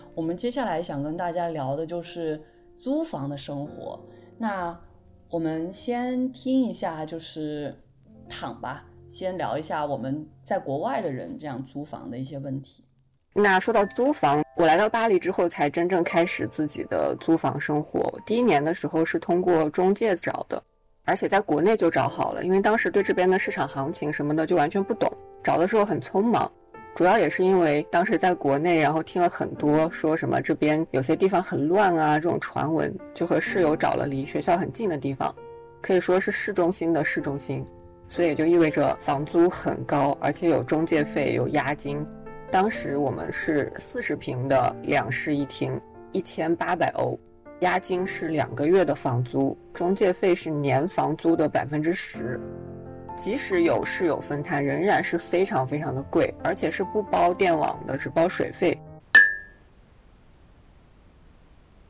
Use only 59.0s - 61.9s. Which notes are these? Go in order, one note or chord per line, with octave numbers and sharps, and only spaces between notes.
G#6 A6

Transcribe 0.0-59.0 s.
我们接下来想跟大家聊的就是租房的生活。那我们先听一下，就是躺吧，先聊一下我们在国外的人这样租房的一些问题。那说到租房，我来到巴黎之后才真正开始自己的租房生活。第一年的时候是通过中介找的，而且在国内就找好了，因为当时对这边的市场行情什么的就完全不懂，找的时候很匆忙。主要也是因为当时在国内，然后听了很多说什么这边有些地方很乱啊这种传闻，就和室友找了离学校很近的地方，可以说是市中心的市中心，所以就意味着房租很高，而且有中介费有押金。当时我们是四十平的两室一厅，一千八百欧，押金是两个月的房租，中介费是年房租的百分之十。即使有室友分摊，仍然是非常非常的贵，而且是不包电网的，只包水费。